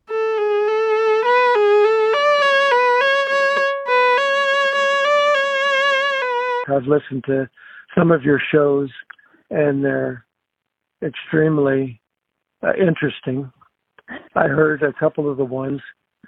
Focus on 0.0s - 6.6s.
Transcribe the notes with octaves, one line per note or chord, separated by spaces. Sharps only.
A4
G#4
A4
B4
G#4
A4
D5
C#5
B4
C#5
C#5
B4
C#5
C#5
D5
C#5
B4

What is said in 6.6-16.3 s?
I've listened to some of your shows, and they're extremely uh, interesting. I heard a couple of the ones